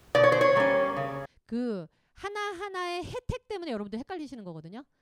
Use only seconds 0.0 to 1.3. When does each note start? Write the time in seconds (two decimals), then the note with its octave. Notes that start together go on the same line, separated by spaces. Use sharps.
0.15 B2 D5
0.24 C#5
0.32 C5
0.41 C#5
0.56 G3 A#3 C#4
0.96 C#3